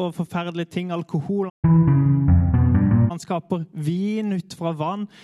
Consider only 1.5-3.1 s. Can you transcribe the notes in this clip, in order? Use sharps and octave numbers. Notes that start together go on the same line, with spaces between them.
E3
C#3
F2
B2
G2
A#2